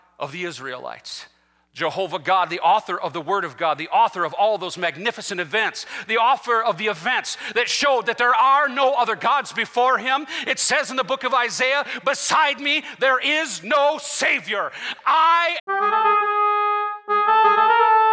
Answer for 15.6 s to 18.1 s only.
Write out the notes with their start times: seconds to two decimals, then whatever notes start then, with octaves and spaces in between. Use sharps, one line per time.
15.68 G4
15.80 G#4
15.91 A4
16.04 G#4
16.22 G#4
17.09 G#4
17.27 A4
17.44 G#4
17.57 A4
17.68 A#4
17.79 A4